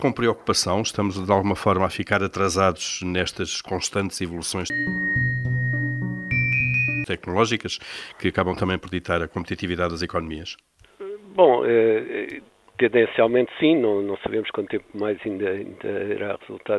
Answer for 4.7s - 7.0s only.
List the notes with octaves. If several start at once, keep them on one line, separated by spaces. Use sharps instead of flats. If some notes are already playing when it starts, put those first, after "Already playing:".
Already playing: B2 D4 A#6
F#3
B2
B2
D4
F#3
B2 D7
D#7
B2
D#7
D4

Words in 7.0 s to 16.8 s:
tecnológicas que acabam também por ditar a competitividade das economias? Bom, eh, tendencialmente sim, não, não sabemos quanto tempo mais ainda, ainda irá resultar